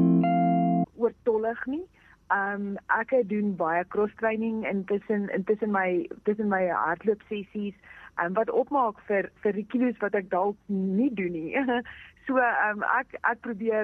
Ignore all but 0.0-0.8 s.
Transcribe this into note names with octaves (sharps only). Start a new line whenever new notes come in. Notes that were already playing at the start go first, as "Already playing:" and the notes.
Already playing: F3 A3 C4 E4
F5